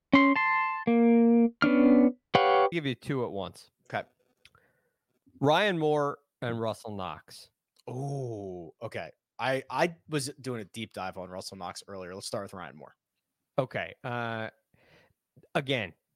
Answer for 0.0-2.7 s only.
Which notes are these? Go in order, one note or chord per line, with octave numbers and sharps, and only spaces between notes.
C#4 C6
A5 C6
A#3
B3 C#4 D4 F6
G4 B4 C#5 F5 F#5